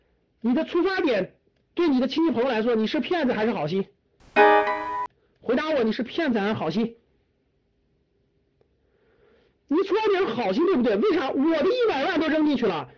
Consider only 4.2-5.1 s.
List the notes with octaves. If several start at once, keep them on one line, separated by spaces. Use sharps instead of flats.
D#4 G#4 B4 D5
B5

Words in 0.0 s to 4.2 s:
你的出发点对你的亲戚朋友来说，你是骗子还是好心？